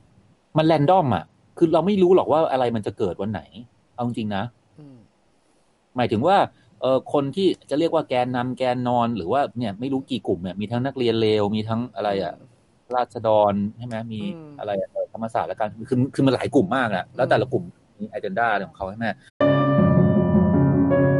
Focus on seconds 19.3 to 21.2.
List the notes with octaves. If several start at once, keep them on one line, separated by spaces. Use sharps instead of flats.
C#3 D5
C#3
F2
F2
F2
F2
C#3
C#3
C#3 C#5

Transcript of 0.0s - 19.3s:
มันแรนดอมอะคือเราไม่รู้หรอกว่าอะไรมันจะเกิดวันไหนเอาจริงๆนะอืมหมายถึงว่าเออคนที่จะเรียกว่าแกนนำแกนนอน หรือว่าเนี่ยไม่รู้กี่กลุ่มเนี่ยมีทั้งนักเรียนเลวมีทั้งอะไรอะราษฎรใช่ไหมมีอืมอะไรอะเออธรรมศาสตร์และการคือคือมันหลายกลุ่มมากอะแล้วแต่ละกลุ่ม มีอ g เ n d a อะไรของเขาใช่ไหม